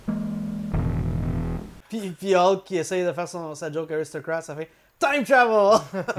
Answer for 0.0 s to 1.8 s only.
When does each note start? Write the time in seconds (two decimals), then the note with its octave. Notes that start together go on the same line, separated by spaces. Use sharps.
0.08 E3 G#3 A#3
0.73 E1 E2 A2 C3 D#3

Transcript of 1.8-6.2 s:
puis, puis Hulk qui essaye de faire son, sa joke aristocrat, ça fait Time travel!